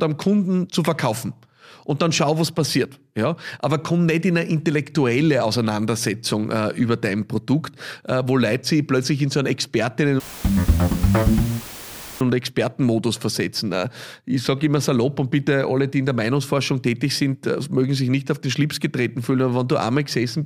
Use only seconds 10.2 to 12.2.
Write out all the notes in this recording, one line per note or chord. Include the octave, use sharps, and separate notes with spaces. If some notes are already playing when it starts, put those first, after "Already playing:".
G2
F2
E2
F2
F2
G2
A2
A2
A#2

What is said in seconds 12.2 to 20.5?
und Expertenmodus versetzen. Äh, ich sage immer salopp und bitte alle, die in der Meinungsforschung tätig sind, äh, mögen sich nicht auf den Schlips getreten fühlen, aber wenn du einmal gesessen